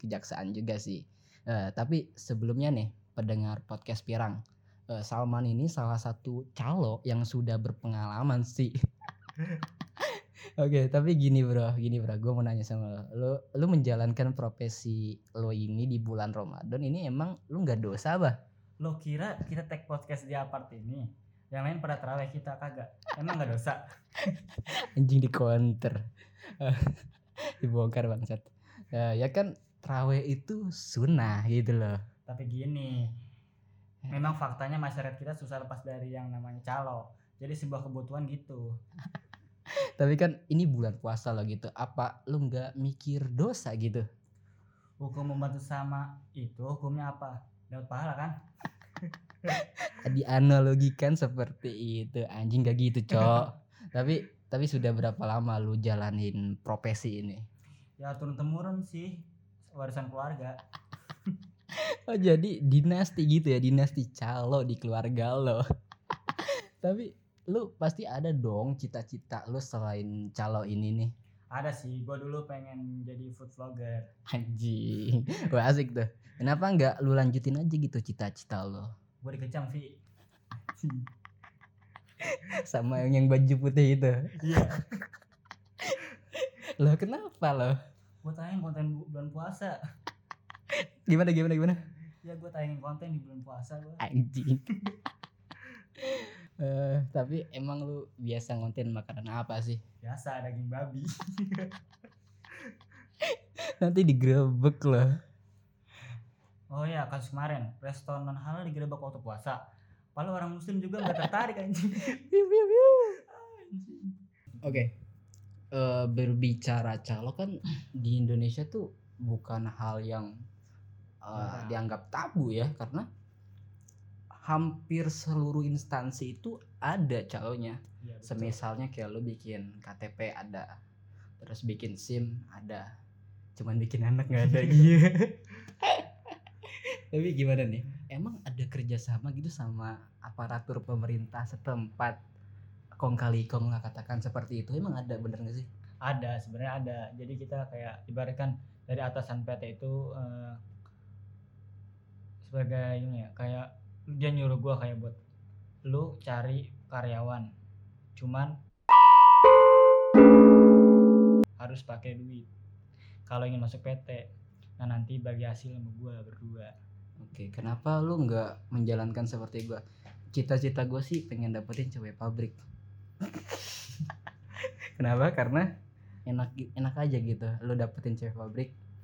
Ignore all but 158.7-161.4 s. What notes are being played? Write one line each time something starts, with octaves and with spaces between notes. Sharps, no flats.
A#5 B5 D6
A4 C5 C6
A3 C#4 D4 G#4 B4